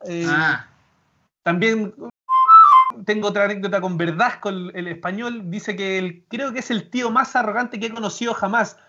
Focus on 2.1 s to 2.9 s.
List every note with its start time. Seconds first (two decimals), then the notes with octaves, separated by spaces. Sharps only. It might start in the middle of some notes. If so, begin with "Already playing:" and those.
2.30 C6
2.47 E6
2.63 D6
2.72 C6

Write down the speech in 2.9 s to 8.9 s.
tengo otra anécdota con Verdasco, el, el español. Dice que el, creo que es el tío más arrogante que he conocido jamás.